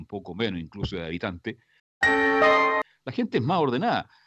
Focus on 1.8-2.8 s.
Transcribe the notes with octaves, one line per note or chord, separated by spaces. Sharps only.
C#4 A4 G5 A#6
D#5 C6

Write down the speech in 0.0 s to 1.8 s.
un poco menos incluso de habitantes,